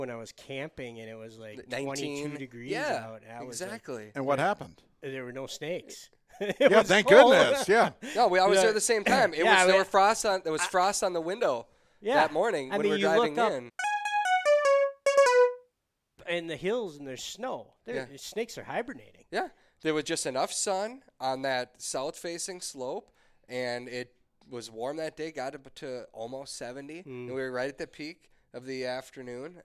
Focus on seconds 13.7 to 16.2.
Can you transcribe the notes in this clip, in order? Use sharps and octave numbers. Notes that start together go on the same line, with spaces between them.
F#5
G#5
G#5
F#5
D5
C#5
C#5
C#5
B4